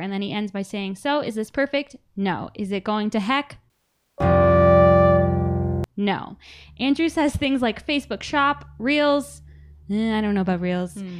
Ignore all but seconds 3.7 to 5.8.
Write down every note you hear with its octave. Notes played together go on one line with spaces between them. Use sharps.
C2 F2 D5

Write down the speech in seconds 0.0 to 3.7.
And then he ends by saying, So, is this perfect? No. Is it going to heck?